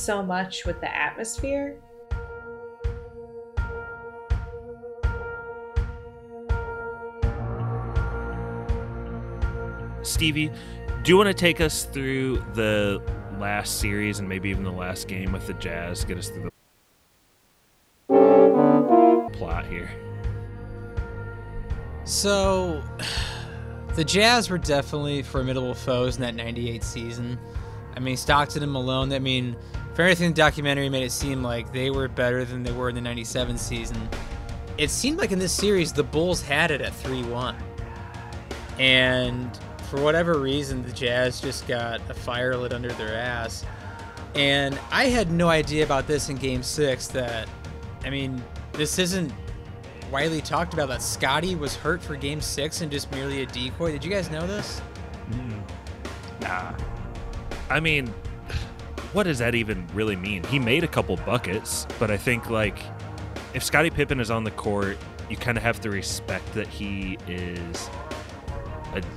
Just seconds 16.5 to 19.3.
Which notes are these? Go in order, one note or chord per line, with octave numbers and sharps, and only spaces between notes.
G2 C3 C#4 G4 A4
D3 B3 C#4
A#3 E4 F4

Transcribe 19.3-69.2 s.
the plot here. So, the Jazz were definitely formidable foes in that 98 season. I mean, Stockton and Malone, I mean, for everything the documentary made it seem like they were better than they were in the 97 season. It seemed like in this series, the Bulls had it at 3 1. And for whatever reason, the Jazz just got a fire lit under their ass. And I had no idea about this in game six that, I mean, this isn't widely talked about that Scottie was hurt for game six and just merely a decoy. Did you guys know this? Mm. Nah. I mean, what does that even really mean? He made a couple buckets, but I think like if Scottie Pippen is on the court, you kind of have to respect that he is a